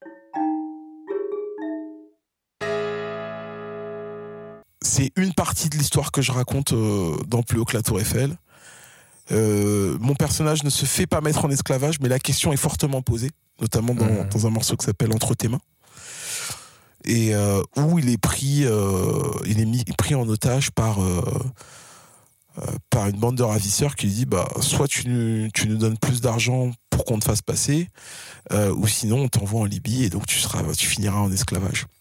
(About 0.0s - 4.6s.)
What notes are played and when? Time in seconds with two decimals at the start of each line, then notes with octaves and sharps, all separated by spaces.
0.02 E4 C#5
0.33 D4 D#4 D#5 F5 G5 A#5
1.07 E4 F4 G4 G#4 A#4 C#5
1.32 G#4
1.58 D#4 E5
2.61 A1 G#4 E5 A#6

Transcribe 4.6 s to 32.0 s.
c'est une partie de l'histoire que je raconte euh, dans Plus haut que la Tour Eiffel. Euh, mon personnage ne se fait pas mettre en esclavage, mais la question est fortement posée, notamment dans, dans un morceau qui s'appelle Entre tes mains. Et où il est pris, il est mis, pris en otage par par une bande de ravisseurs qui lui dit bah soit tu nous, tu nous donnes plus d'argent pour qu'on te fasse passer, euh, ou sinon on t'envoie en Libye et donc tu seras, tu finiras en esclavage.